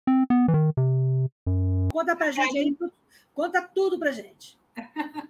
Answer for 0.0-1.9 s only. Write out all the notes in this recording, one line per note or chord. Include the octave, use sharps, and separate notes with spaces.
C4
B3
E3
D#3
C3
F#2